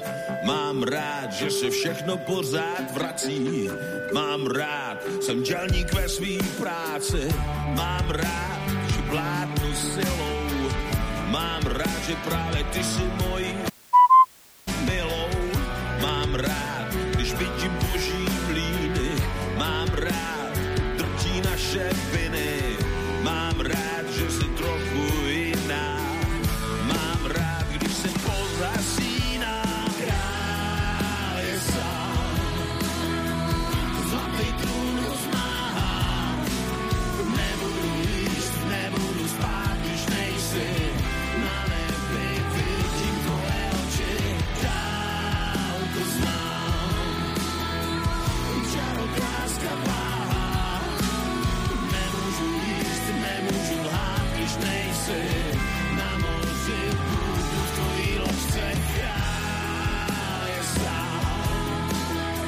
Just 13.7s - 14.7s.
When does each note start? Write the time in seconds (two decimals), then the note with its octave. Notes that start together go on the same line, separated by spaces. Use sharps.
13.93 B5
14.10 C6